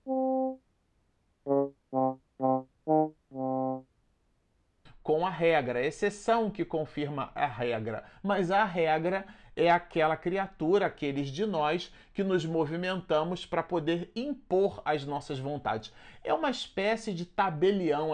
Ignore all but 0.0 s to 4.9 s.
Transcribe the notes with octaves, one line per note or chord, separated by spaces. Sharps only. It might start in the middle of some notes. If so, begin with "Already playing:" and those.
C4
C#3
C3
C3
D#3
C3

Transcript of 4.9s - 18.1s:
com a regra, a exceção que confirma a regra, mas a regra é aquela criatura, aqueles de nós que nos movimentamos para poder impor as nossas vontades. É uma espécie de tabelião